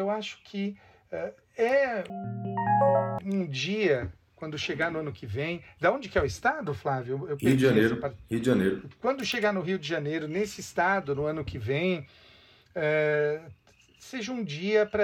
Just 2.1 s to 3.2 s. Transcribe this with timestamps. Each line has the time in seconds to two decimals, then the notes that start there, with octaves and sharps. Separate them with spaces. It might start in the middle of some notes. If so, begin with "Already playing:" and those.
Already playing: G3 F5
2.24 A#2
2.45 G3
2.57 A#5
2.66 A#2 G#5
2.81 C#5
2.88 G3
2.95 E5